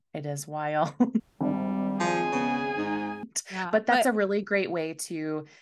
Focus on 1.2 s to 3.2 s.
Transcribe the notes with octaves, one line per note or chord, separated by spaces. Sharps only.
G#1 G3 D4
F3 G#4 G#5
C#3 B3
G#2 D#4